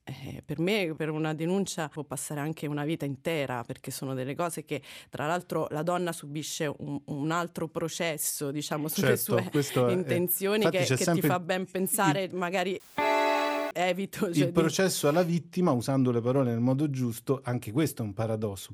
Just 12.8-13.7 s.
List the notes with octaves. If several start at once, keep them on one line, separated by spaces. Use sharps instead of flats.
D4 F#4 G#4 E5